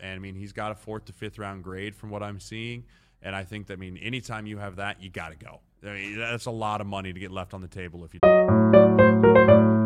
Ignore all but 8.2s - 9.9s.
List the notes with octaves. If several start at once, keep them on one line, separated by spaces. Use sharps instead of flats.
F#3 D#5
A2
F#3 D5
A2 C5
F#3 A#4
C5
A2 D5